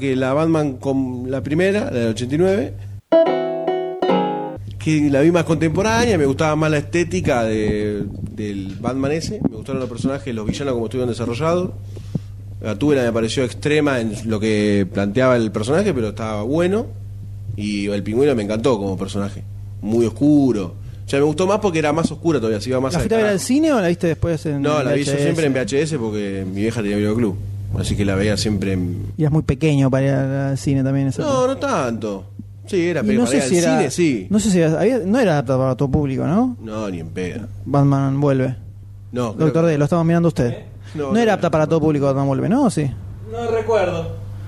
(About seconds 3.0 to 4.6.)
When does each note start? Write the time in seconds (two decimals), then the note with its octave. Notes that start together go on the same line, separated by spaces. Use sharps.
3.12 E4
3.26 E3 C4 E4 F#4
3.67 F#4
4.02 F#4
4.08 D#3 F#3 C4 G#4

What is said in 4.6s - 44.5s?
Que la vi más contemporánea, me gustaba más la estética de, del Batman ese. Me gustaron los personajes, los villanos como estuvieron desarrollados. La Tubera me pareció extrema en lo que planteaba el personaje, pero estaba bueno. Y el pingüino me encantó como personaje. Muy oscuro. O sea, me gustó más porque era más oscura todavía, se iba más ¿La fuiste a ver al cine o la viste después en No, la vi yo siempre en VHS porque mi vieja tenía videoclub. Así que la veía siempre en... Y es muy pequeño para ir al cine también. esa No, no tanto. Sí, era Y pe- no sé si era. cine, sí. No sé si era- había- no era adaptado para todo público, ¿no? No, ni en pega. Batman vuelve. No, Doctor que- D, lo estamos mirando usted. No, No, no era apta para todo público Batman vuelve, ¿no? ¿O Sí. No recuerdo.